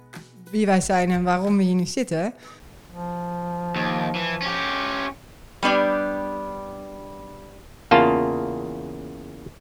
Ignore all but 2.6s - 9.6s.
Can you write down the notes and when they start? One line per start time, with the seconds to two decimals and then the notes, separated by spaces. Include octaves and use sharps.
2.91 F3
3.76 D#2
4.15 E3
4.42 C#4 G4
5.63 G3 B3 D4 G4
7.91 E2 C#3 A#3 F4 A5